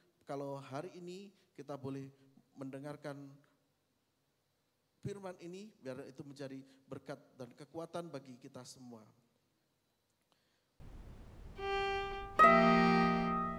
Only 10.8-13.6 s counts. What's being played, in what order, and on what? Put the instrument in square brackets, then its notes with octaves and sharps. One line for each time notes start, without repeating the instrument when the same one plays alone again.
[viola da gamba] G4
[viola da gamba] F3 A#3 G4 [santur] D#5 E5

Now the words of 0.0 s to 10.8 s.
kalau hari ini kita boleh mendengarkan firman ini biar itu menjadi berkat dan kekuatan bagi kita semua.